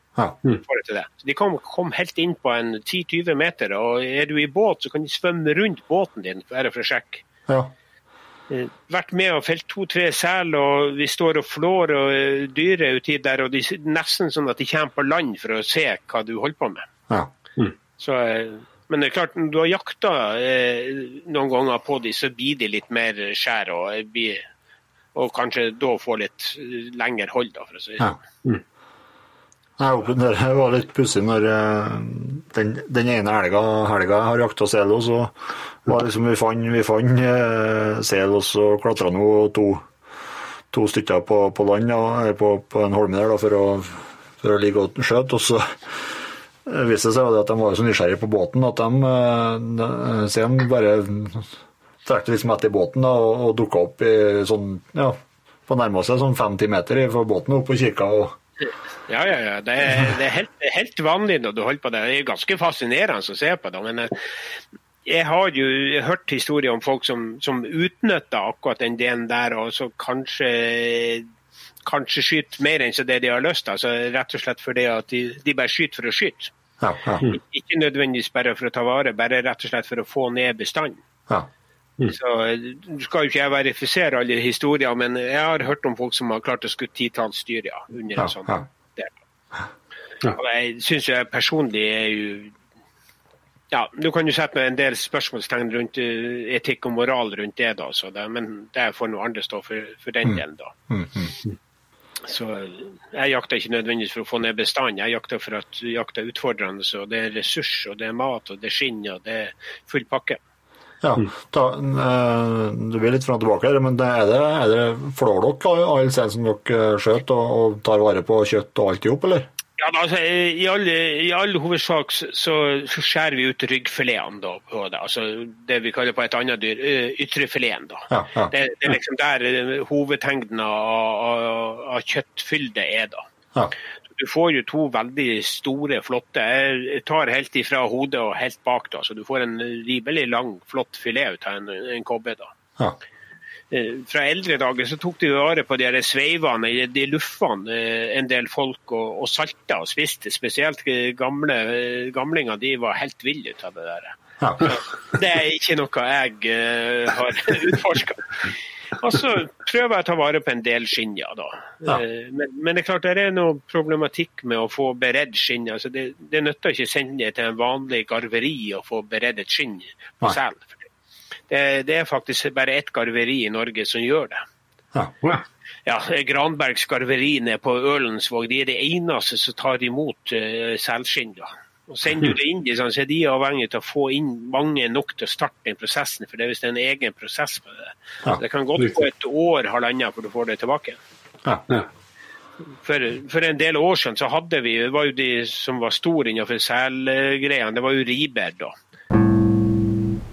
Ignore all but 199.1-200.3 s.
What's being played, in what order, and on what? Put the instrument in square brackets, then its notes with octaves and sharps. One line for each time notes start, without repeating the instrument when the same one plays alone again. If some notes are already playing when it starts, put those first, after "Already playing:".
[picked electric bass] C2 A2